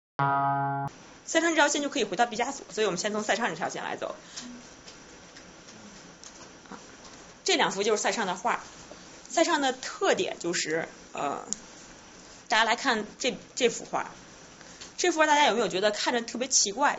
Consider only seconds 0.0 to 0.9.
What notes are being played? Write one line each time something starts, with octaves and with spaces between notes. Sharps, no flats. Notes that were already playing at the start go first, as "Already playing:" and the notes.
C#3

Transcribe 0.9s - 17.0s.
塞尚这条线就可以回到毕加索，所以我们先从塞尚这条线来走。这两幅就是塞尚的画，塞尚的特点就是呃。大家来看这这幅画，这幅画大家有没有觉得看着特别奇怪？